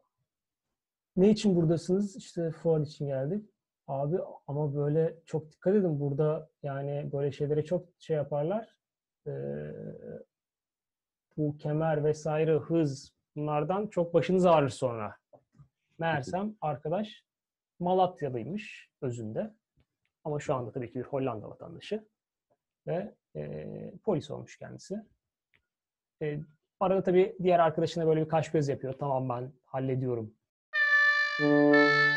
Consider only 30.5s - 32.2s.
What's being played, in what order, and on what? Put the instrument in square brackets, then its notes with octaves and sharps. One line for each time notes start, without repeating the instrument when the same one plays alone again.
[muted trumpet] D5
[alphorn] D3
[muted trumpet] A4